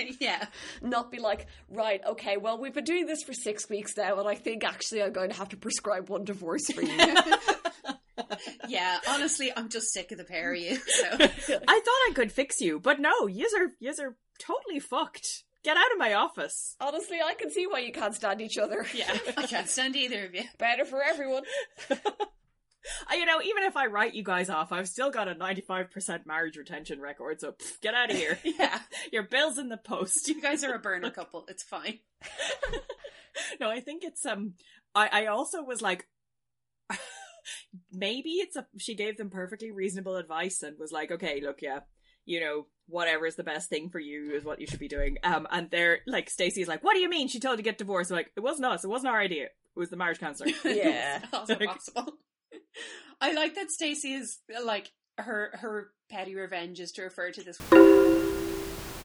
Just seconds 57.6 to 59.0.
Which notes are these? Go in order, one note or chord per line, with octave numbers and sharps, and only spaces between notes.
E4 G4 C5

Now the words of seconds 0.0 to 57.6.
yeah, Not be like, right, okay, well, we've been doing this for six weeks now, and I think actually I'm going to have to prescribe one divorce for you. yeah. Honestly, I'm just sick of the pair of you. So I thought I could fix you, but no, yous are yous are totally fucked. Get out of my office. Honestly, I can see why you can't stand each other. yeah, I can't stand either of you. Better for everyone. You know, even if I write you guys off, I've still got a 95% marriage retention record, so pff, get out of here. Yeah, Your bill's in the post. you guys are a burner couple. It's fine. no, I think it's um I I also was like maybe it's a she gave them perfectly reasonable advice and was like, okay, look, yeah, you know, whatever is the best thing for you is what you should be doing. Um and they're like Stacey's like, What do you mean she told you to get divorced? I'm like, it wasn't us, it wasn't our idea. It was the marriage counselor. Yeah. It's also possible. I like that Stacey is like her her petty revenge is to refer to this